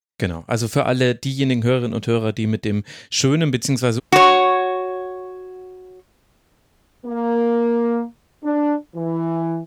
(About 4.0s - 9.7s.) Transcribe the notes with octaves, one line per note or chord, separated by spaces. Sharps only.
F#4 C#5
A#3
D4
E3